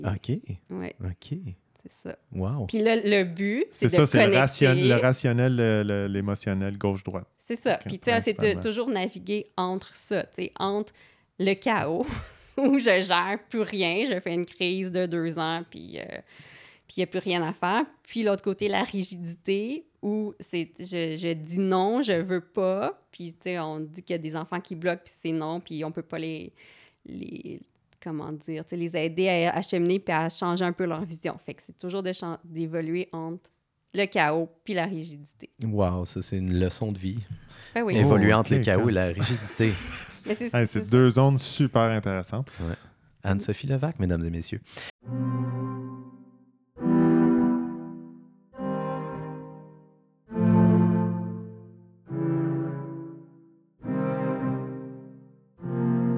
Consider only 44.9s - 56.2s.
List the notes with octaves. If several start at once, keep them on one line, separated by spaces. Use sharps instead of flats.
B2 G3 C4
E3 G3 B3
D#3 G3 C4
A2 F3 A3
C#3 E3 G3
C3 D#3 G3 C4
C3 F3 A#3